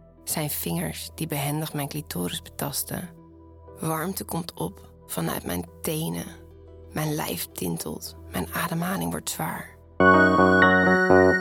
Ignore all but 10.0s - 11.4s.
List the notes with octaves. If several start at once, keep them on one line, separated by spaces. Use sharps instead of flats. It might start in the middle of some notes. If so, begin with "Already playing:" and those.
Already playing: F#2 C#6 F#6
D#4
F#2
F#3 F#6 A#6
F#3
F#2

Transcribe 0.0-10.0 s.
Zijn vingers die behendig mijn clitoris betasten. Warmte komt op vanuit mijn tenen. Mijn lijf tintelt, mijn ademhaling wordt zwaar.